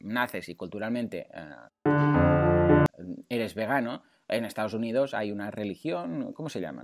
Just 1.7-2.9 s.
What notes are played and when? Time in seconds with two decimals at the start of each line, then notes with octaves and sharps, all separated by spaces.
1.86 D3
2.14 F2
2.42 F3
2.69 D3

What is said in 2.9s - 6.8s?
eres vegano, en Estados Unidos hay una religión, ¿cómo se llama?